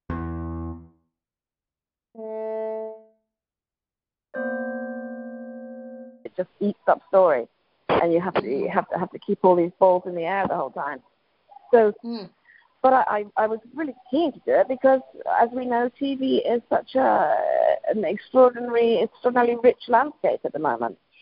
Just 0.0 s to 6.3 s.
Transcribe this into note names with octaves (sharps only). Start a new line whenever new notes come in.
E2
A3
A#3 B3 C5 D5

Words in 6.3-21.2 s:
It just eats up story, and you have to you have to have to keep all these balls in the air the whole time. So, mm. but I, I I was really keen to do it because, as we know, TV is such a an extraordinary, extraordinarily rich landscape at the moment,